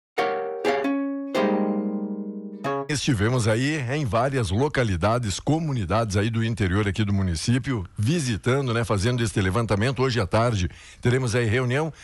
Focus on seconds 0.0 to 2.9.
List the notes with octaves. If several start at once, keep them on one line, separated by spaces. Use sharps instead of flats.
G4 A#4 C#5 F5 F#5
G4 G#4 C#5 F5
C#4
G3 G#3 A#3 D#4 G4 C5
C#3 C#5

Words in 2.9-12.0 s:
estivemos aí em várias localidades, comunidades aí do interior aqui do município, visitando, né, fazendo este levantamento. Hoje à tarde teremos aí reunião.